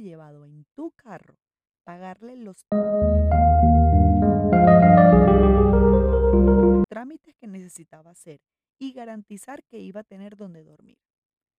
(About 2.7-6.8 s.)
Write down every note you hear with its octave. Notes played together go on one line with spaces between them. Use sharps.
G#3 D#5
D#2
D#2 F5
D#2
G2
G#3
F3 F5
D#5
G2 F5
D5
C2 G#4
G4
G3 G4
G#4
C2 A#4
C5
C2
A#4
G3 F4
A#4
G3 F4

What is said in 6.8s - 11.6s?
trámites que necesitaba hacer y garantizar que iba a tener donde dormir.